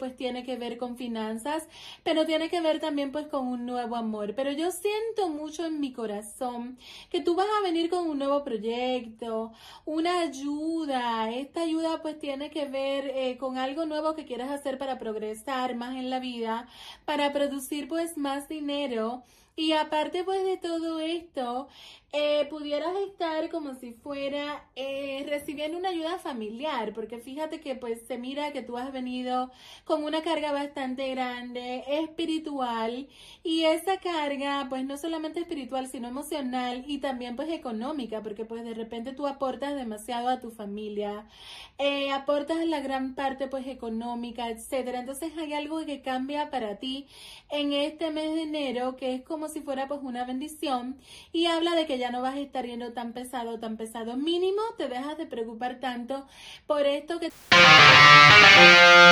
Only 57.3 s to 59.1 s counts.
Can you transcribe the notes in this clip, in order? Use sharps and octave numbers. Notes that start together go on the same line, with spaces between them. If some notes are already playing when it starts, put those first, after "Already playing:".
F3
D#3
D3
C3
D3
G#3
G3
F3